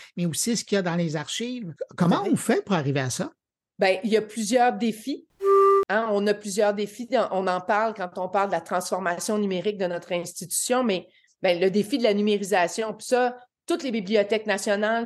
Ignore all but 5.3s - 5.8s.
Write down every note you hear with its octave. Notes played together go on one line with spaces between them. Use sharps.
G4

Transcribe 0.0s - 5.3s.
mais aussi ce qu'il y a dans les archives. Comment on fait pour arriver à ça? Ben, il y a plusieurs défis.